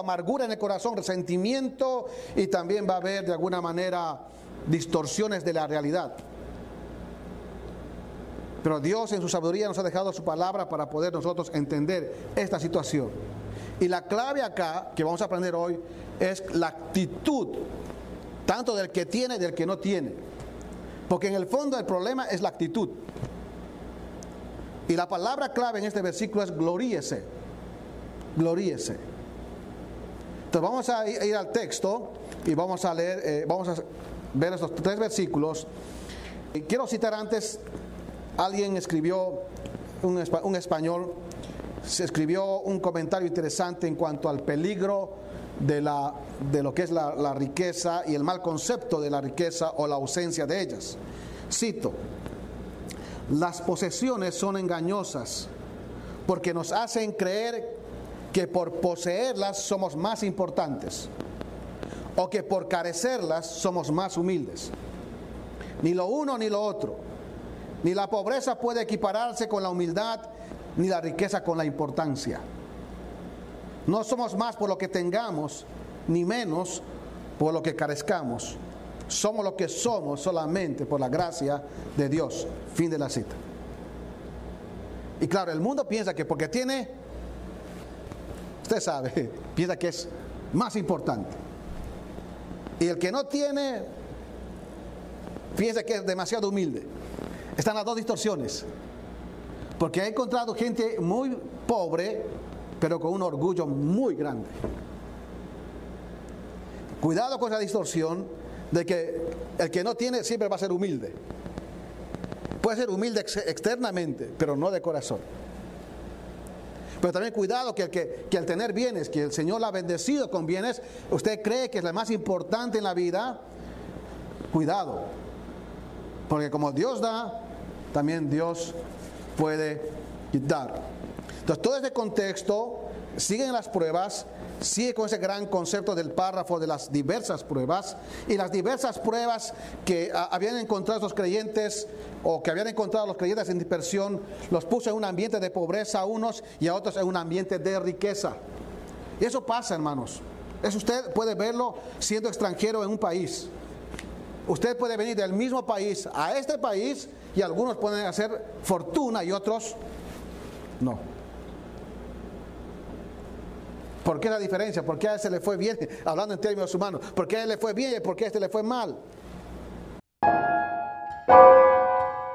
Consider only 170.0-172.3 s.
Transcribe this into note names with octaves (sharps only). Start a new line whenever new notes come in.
F5 G#5
C5 F#5 G#5 B5 D6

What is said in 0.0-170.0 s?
amargura en el corazón, resentimiento y también va a haber de alguna manera distorsiones de la realidad. Pero Dios en su sabiduría nos ha dejado su palabra para poder nosotros entender esta situación. Y la clave acá que vamos a aprender hoy es la actitud, tanto del que tiene y del que no tiene. Porque en el fondo el problema es la actitud. Y la palabra clave en este versículo es gloríese. Gloríese. Entonces vamos a ir al texto y vamos a leer, eh, vamos a ver estos tres versículos. Y quiero citar antes, alguien escribió, un, español, se escribió un comentario interesante en cuanto al peligro de, la, de lo que es la, la riqueza y el mal concepto de la riqueza o la ausencia de ellas. Cito, las posesiones son engañosas porque nos hacen creer que por poseerlas somos más importantes o que por carecerlas somos más humildes. Ni lo uno ni lo otro. Ni la pobreza puede equipararse con la humildad, ni la riqueza con la importancia. No somos más por lo que tengamos, ni menos por lo que carezcamos. Somos lo que somos solamente por la gracia de Dios. Fin de la cita. Y claro, el mundo piensa que porque tiene, usted sabe, piensa que es más importante. Y el que no tiene, piensa que es demasiado humilde. Están las dos distorsiones. Porque he encontrado gente muy pobre, pero con un orgullo muy grande. Cuidado con esa distorsión de que el que no tiene siempre va a ser humilde. Puede ser humilde externamente, pero no de corazón. Pero también cuidado que, el que, que al tener bienes, que el Señor la ha bendecido con bienes, usted cree que es la más importante en la vida, cuidado. Porque como Dios da, también Dios puede quitar. Entonces todo este contexto siguen las pruebas, sigue con ese gran concepto del párrafo de las diversas pruebas y las diversas pruebas que ah, habían encontrado los creyentes o que habían encontrado los creyentes en dispersión, los puso en un ambiente de pobreza a unos y a otros en un ambiente de riqueza. Y eso pasa, hermanos. Eso usted puede verlo siendo extranjero en un país. Usted puede venir del mismo país a este país y algunos pueden hacer fortuna y otros no. ¿Por qué la diferencia? ¿Por qué a ese le fue bien? Hablando en términos humanos. ¿Por qué a él le fue bien y por qué a este le fue mal?